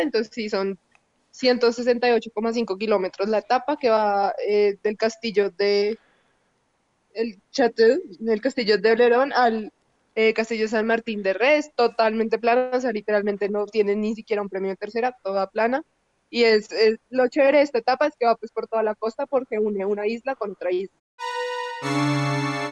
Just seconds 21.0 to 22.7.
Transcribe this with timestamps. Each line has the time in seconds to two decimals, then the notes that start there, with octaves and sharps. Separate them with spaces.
21.18 B4 A#5
21.81 C#3 D4 C#6 E6 A6 C7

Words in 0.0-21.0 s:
entonces sí son 168,5 kilómetros la etapa que va eh, del castillo de el Chateau, del castillo de Olerón al eh, castillo San Martín de Res, totalmente plana, o sea, literalmente no tiene ni siquiera un premio tercera, toda plana. Y es, lo chévere de esta etapa es que va pues por toda la costa porque une una isla con otra isla,